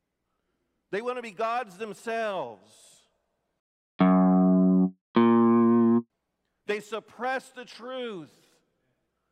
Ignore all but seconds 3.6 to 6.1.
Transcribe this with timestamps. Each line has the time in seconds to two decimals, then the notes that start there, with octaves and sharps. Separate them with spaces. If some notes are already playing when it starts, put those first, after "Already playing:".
4.00 F#2
5.16 A#2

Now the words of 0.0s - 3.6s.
They want to be gods themselves.